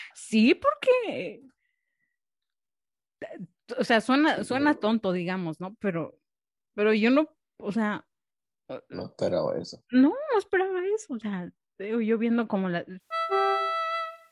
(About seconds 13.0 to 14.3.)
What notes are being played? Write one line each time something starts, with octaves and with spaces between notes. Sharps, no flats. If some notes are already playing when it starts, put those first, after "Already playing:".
E5
G4 E5